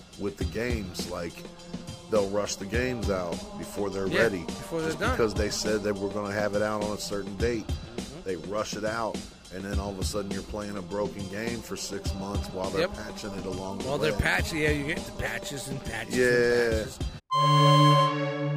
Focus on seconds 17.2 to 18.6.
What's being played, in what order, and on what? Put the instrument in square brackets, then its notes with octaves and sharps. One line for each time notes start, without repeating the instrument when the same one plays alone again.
[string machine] D3 C#5 [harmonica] C6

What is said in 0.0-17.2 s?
with the games. Like they'll rush the games out before they're Yeah, ready, before they're just done. because they said they were going to have it out on a certain date. Mm-hmm. They rush it out, and then all of a sudden you're playing a broken game for six months while they're Yep. patching it along Well, the way. they're patching, Yeah, you get the patches and patches Yeah, and patches.